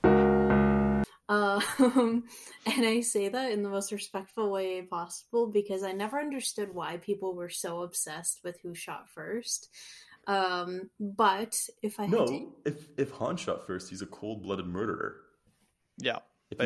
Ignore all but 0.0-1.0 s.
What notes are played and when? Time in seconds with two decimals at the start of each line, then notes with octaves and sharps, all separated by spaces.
0.04 C#2 F#4 A#4
0.50 C#2